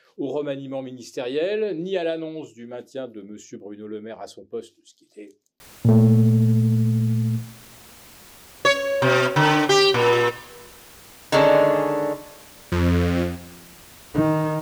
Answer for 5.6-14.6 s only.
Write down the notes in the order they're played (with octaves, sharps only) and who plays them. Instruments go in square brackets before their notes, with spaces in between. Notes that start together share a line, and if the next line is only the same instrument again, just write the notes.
[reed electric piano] A#2 A3
[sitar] C#5
B2
D3
G4
A#2
[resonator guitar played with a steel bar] D3 D#3 G#3 C#4 D4
[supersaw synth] F2
[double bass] D#3